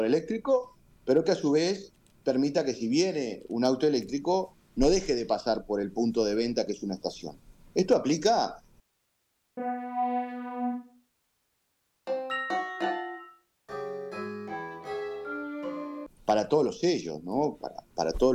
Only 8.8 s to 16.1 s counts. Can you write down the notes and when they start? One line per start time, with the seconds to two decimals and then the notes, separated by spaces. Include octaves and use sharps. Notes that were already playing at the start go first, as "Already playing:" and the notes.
9.57 B3
12.07 C4
12.30 E6 A#6 F7
12.50 F#4
12.80 F4 F#5 A5
13.69 C#3 F#3 G4 E5 D#6
14.12 G#2 G#3 F#4 G#5 E6 D#7
14.48 E2 E4 G5
14.84 D2 G#4 E5 G5 G#5
15.25 D4 F6
15.63 F2 C5 C6